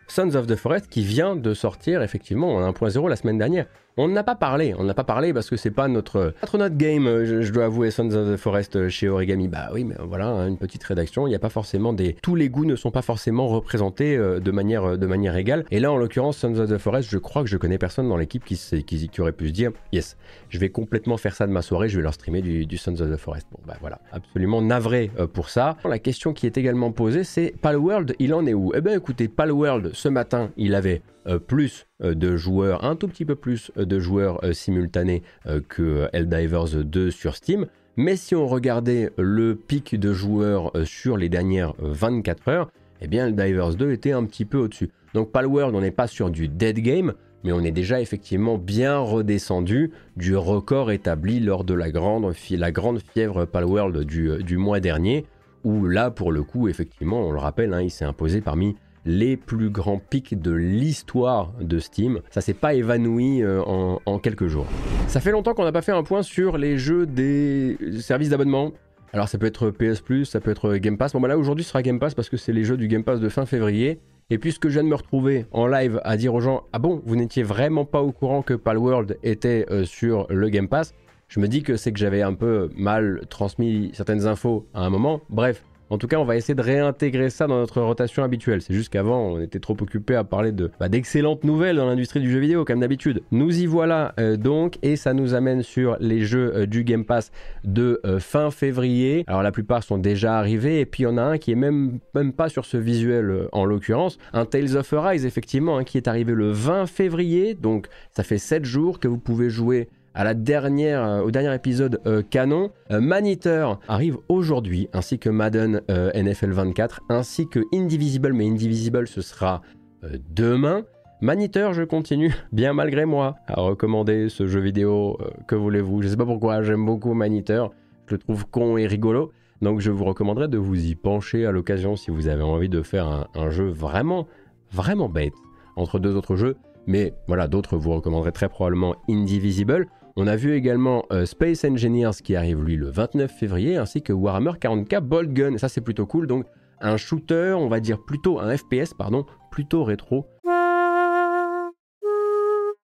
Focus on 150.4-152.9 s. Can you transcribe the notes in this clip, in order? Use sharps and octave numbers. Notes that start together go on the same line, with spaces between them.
F4
G#4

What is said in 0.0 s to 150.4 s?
Sons of the Forest qui vient de sortir effectivement en 1.0 la semaine dernière. On n'a pas parlé, on n'a pas parlé parce que c'est pas notre, notre game, euh, je, dois avouer, Sons of the Forest euh, chez Origami. Bah oui, mais voilà, hein, une petite rédaction, il n'y a pas forcément des... Tous les goûts ne sont pas forcément représentés euh, de, manière, de manière égale. Et là, en l'occurrence, Sons of the Forest, je crois que je connais personne dans l'équipe qui, aurait pu se dire, yes, je vais complètement faire ça de ma soirée, je vais leur streamer du, Sons of the Forest. Bon, bah voilà, absolument navré pour ça. La question qui est également posée, c'est Palworld, il en est où? Eh bien écoutez, Palworld, ce matin, il avait euh, plus euh, de joueurs, un tout petit peu plus euh, de joueurs simultanés que Helldivers 2 sur Steam. Mais si on regardait le pic de joueurs sur les dernières 24 heures, eh bien Helldivers 2 était un petit peu au-dessus. Donc Palworld, on n'est pas sur du dead game, mais on est déjà effectivement bien redescendu du record établi lors de la grande, fièvre Palworld du, du mois dernier, où là, pour le coup, effectivement, on le rappelle, hein, il s'est imposé parmi les plus grands pics de l'histoire de Steam. Ça s'est pas évanoui euh, en, quelques jours. Ça fait longtemps qu'on n'a pas fait un point sur les jeux des services d'abonnement. Alors ça peut être PS Plus, ça peut être Game Pass. Bon bah là aujourd'hui sera Game Pass parce que c'est les jeux du Game Pass de fin février. Et puisque je viens de me retrouver en live à dire aux gens Ah bon, vous n'étiez vraiment pas au courant que Palworld était euh, sur le Game Pass, je me dis que c'est que j'avais un peu mal transmis certaines infos à un moment. Bref, en tout cas, on va essayer de réintégrer ça dans notre rotation habituelle. C'est juste qu'avant, on était trop occupé à parler de bah, d'excellentes nouvelles dans l'industrie du jeu vidéo, comme d'habitude. Nous y voilà euh, donc, et ça nous amène sur les jeux euh, du Game Pass de euh, fin février. Alors la plupart sont déjà arrivés, et puis il y en a un qui est même, pas sur ce visuel en l'occurrence, un Tales of Arise effectivement, hein, qui est arrivé le 20 février, donc ça fait 7 jours que vous pouvez jouer à la dernière, euh, au dernier épisode euh, canon. Euh, Maniteur arrive aujourd'hui, ainsi que Madden NFL 24, ainsi que Indivisible, mais Indivisible ce sera demain. Maniteur, je continue, bien malgré moi, à recommander ce jeu vidéo. que voulez-vous Je sais pas pourquoi, j'aime beaucoup Maniteur. Je le trouve con et rigolo. Donc je vous recommanderais de vous y pencher à l'occasion si vous avez envie de faire un, jeu vraiment, vraiment bête entre deux autres jeux. Mais voilà, d'autres vous recommanderaient très probablement Indivisible. On a vu également euh, Space Engineers qui arrive lui le 29 février, ainsi que Warhammer 40k Bolt Gun. Ça c'est plutôt cool. Donc un shooter, on va dire plutôt un FPS, pardon, plutôt rétro